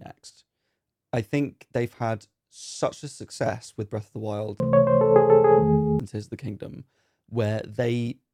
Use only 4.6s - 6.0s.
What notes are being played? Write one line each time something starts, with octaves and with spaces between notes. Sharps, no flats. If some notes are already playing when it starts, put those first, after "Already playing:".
Already playing: C#2 C3 E3 A3 C5
C#5
C5
A4
G#4
A4
G#4
E2 D#3 A3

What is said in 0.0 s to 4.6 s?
next. I think they've had such a success with Breath of the Wild